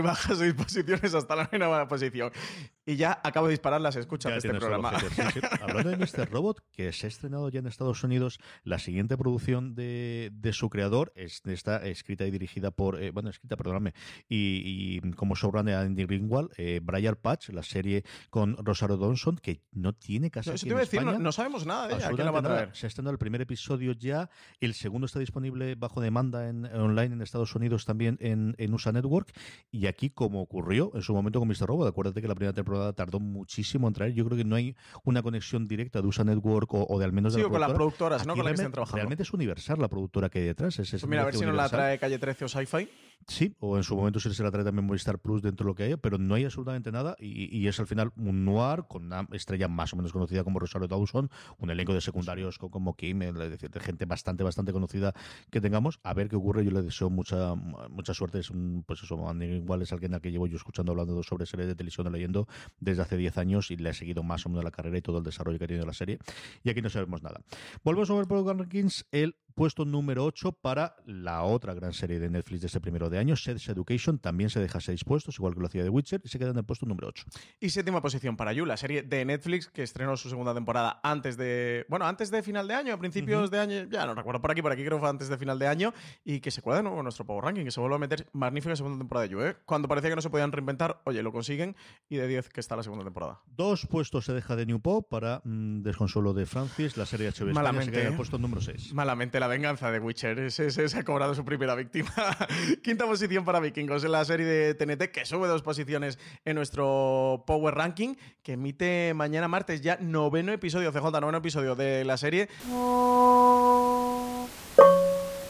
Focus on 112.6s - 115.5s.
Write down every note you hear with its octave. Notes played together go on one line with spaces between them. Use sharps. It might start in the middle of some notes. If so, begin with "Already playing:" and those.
B3
C#5 C#6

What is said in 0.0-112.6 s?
y bajan sus posiciones hasta la nueva posición. Y ya acabo de disparar las escuchas de este programa. Hablando de Mr. Robot, que ha estrenado ya en Estados Unidos, la siguiente producción de, su creador está escrita y dirigida por, eh, bueno, escrita, perdóname, y, como showrunner Andy Greenwald, eh, Brian Patch, la serie con Rosario Dawson, que no tiene casi no, no, sabemos nada de ella. ¿Quién la va a traer? Se ha estrenado el primer episodio ya, el segundo está disponible bajo demanda en, online en Estados Unidos también en, en USA Network, y aquí, como ocurrió en su momento con Mr. Robot, acuérdate que la primera temporada tardó muchísimo en traer. Yo creo que no hay una conexión directa de USA Network o, de de al menos de Sí, la o con las productora. productoras, ¿no? Aquí Con las que estén trabajando. Realmente es Universal la productora que hay detrás. Es, es Pues mira, a ver si nos la Universal. trae Calle 13 o Sci-Fi. Sí, o en su momento si se la trae también Movistar Plus dentro de lo que haya, pero no hay absolutamente nada y, y es al final un noir con una estrella más o menos conocida como Rosario Dawson, un elenco de secundarios co- como Kim, es decir, de gente bastante, bastante conocida que tengamos. A ver qué ocurre, yo le deseo mucha mucha suerte. Es un, pues eso, Andy igual es alguien al que llevo yo escuchando hablando sobre series de televisión y leyendo desde hace 10 años y le he seguido más o menos la carrera y todo el desarrollo que ha tenido la serie. Y aquí no sabemos nada. Volvemos a ver Program Rankings, el puesto número 8 para la otra gran serie de Netflix de este primero de año, Sex Education, también se deja seis puestos, igual que lo hacía de Witcher, y se queda en el puesto número 8. Y séptima posición para You, la serie de Netflix que estrenó su segunda temporada antes de. Bueno, antes de final de año, a principios de año, ya no recuerdo, por aquí, por aquí creo que fue antes de final de año, y que se cuela de nuevo en nuestro Power Ranking, que se vuelve a meter magnífica segunda temporada de You, ¿eh? Cuando parecía que no se podían reinventar, oye, lo consiguen, y de 10 que está la segunda temporada. Dos puestos se deja de New Pop para mm, desconsuelo de Francis, la serie de HBO España se queda en el ¿eh? puesto número 6. Malamente la venganza de Witcher. Se ha cobrado su primera víctima. Quinta posición para Vikingos en la serie de TNT, que sube dos posiciones en nuestro Power Ranking, que emite mañana martes ya noveno episodio, CJ, noveno episodio de la serie.